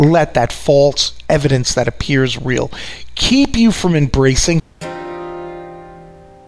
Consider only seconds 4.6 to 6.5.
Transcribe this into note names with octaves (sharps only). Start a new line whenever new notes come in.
E3 G3 C4 D4 D#4 F4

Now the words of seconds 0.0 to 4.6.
let that false evidence that appears real keep you from embracing